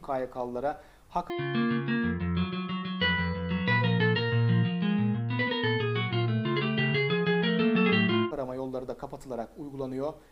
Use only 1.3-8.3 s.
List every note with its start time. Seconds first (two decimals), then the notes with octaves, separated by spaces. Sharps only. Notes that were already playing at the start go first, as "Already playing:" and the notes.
Already playing: F4
1.39 C#3
1.55 A#3
1.70 C#3
1.88 A#3
2.04 F2
2.20 F2
2.37 F#3
2.53 F#3
2.69 F#3
2.85 F#3
3.01 F2 B4
3.18 F2
3.35 F2
3.51 F#3
3.67 A#2 B4
3.83 F3 A#4
4.00 A#2 A4
4.16 A#2 A#4
4.32 A#2
4.49 F3
4.65 F3
4.82 G#3
4.98 A#2
5.14 A#2
5.30 B3
5.39 B4
5.47 B3 A#4
5.63 A#2 A4
5.79 A#2 G#4
5.95 F#3 F#4
6.12 A#2 F4
6.28 A3
6.45 C#3 F4
6.57 G#4
6.61 A3 G4
6.78 C#3 G4
6.94 C#3 G#4
7.10 F3 G#4
7.27 F3 G#4
7.42 A3 A#4
7.59 A#3 A4
7.75 F#3 A4
7.86 G#4
7.92 A2 G4
8.09 A2 F4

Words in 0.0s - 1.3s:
KYK'lılara hak